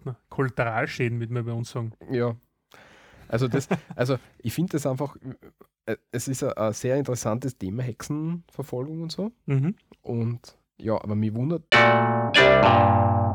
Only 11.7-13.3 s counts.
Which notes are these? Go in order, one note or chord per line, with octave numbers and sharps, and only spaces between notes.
A#2 A3 F#4 D5
C2 G3 D4 D5 G#5
G2 A#2